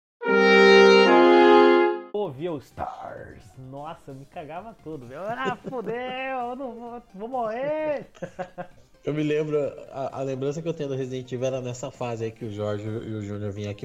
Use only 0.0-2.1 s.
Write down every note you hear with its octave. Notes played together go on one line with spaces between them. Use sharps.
G3 C4 G4 A#4
G#3 C4 F4 G#4